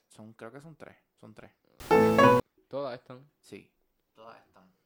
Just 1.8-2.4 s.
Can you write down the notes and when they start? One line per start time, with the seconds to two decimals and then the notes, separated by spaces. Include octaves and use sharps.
1.90 A2 E3 A4
2.18 C#5
2.23 B2 B4